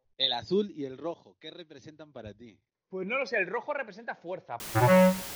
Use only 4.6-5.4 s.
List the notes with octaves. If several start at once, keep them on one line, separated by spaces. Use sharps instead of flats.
A2
B2
F#3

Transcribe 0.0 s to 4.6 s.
El azul y el rojo, ¿qué representan para ti? Pues no lo sé, el rojo representa fuerza.